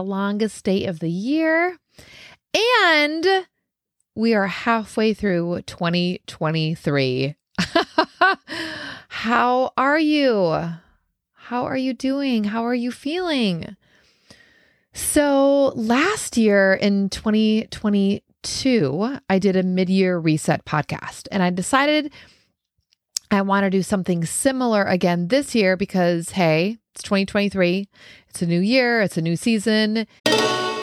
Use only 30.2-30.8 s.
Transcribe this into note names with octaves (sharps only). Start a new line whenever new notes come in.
D#4
A4
F#4